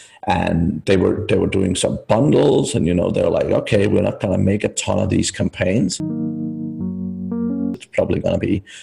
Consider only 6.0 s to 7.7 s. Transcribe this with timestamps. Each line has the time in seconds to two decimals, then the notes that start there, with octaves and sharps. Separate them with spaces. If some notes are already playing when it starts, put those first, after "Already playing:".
Already playing: G#2 D#3 F#3 D#4
6.10 A#3
6.79 F#2 F#3
7.31 A#3
7.50 C#4